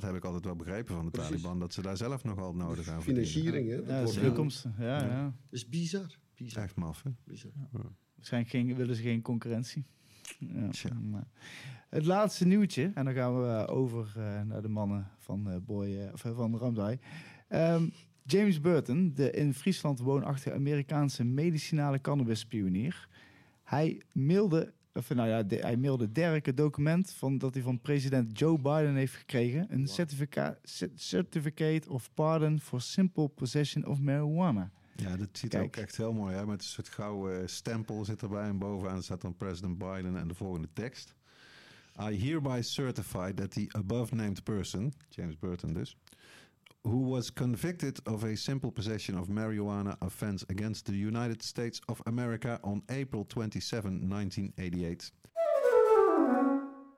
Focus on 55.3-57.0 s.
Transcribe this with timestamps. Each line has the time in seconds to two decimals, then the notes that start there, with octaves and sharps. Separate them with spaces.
55.36 E5
55.46 D5
55.54 C#5
55.63 B4
55.72 A4
55.84 A4
55.96 G4
56.08 E4
56.17 C#4
56.26 B3
56.34 C#4